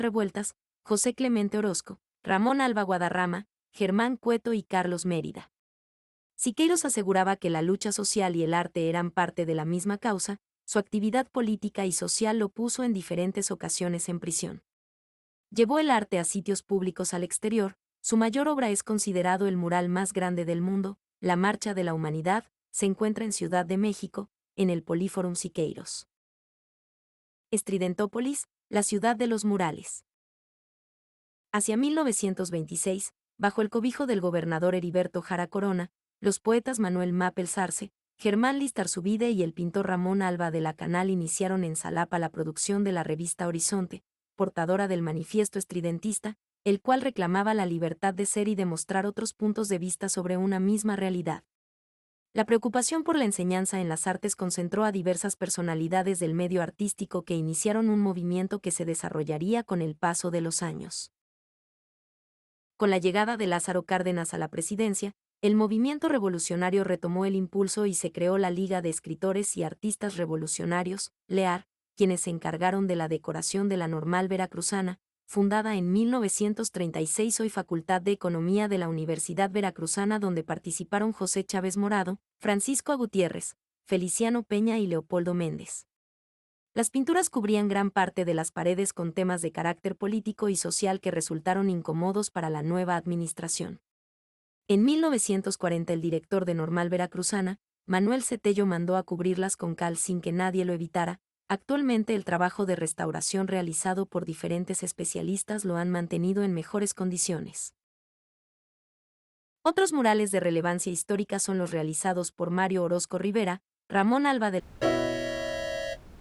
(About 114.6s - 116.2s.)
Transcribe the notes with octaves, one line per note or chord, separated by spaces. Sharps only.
B2 E4 F#4 C#5 D#5 E5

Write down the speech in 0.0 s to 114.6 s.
Revueltas, José Clemente Orozco, Ramón Alba Guadarrama, Germán Cueto y Carlos Mérida. Siqueiros aseguraba que la lucha social y el arte eran parte de la misma causa, su actividad política y social lo puso en diferentes ocasiones en prisión. Llevó el arte a sitios públicos al exterior, su mayor obra es considerado el mural más grande del mundo, la Marcha de la Humanidad, se encuentra en Ciudad de México, en el Políforum Siqueiros. Estridentópolis, la ciudad de los murales. Hacia 1926, bajo el cobijo del gobernador Heriberto Jara Corona, los poetas Manuel Mapel Sarce, Germán Listarzubide y el pintor Ramón Alba de la Canal iniciaron en Salapa la producción de la revista Horizonte, portadora del manifiesto estridentista, el cual reclamaba la libertad de ser y demostrar otros puntos de vista sobre una misma realidad. La preocupación por la enseñanza en las artes concentró a diversas personalidades del medio artístico que iniciaron un movimiento que se desarrollaría con el paso de los años. Con la llegada de Lázaro Cárdenas a la presidencia, el movimiento revolucionario retomó el impulso y se creó la Liga de Escritores y Artistas Revolucionarios, LEAR, quienes se encargaron de la decoración de la normal veracruzana, fundada en 1936 hoy Facultad de Economía de la Universidad Veracruzana donde participaron José Chávez Morado, Francisco Gutiérrez, Feliciano Peña y Leopoldo Méndez. Las pinturas cubrían gran parte de las paredes con temas de carácter político y social que resultaron incómodos para la nueva administración. En 1940 el director de Normal Veracruzana, Manuel Cetello mandó a cubrirlas con cal sin que nadie lo evitara, Actualmente el trabajo de restauración realizado por diferentes especialistas lo han mantenido en mejores condiciones. Otros murales de relevancia histórica son los realizados por Mario Orozco Rivera, Ramón Alba de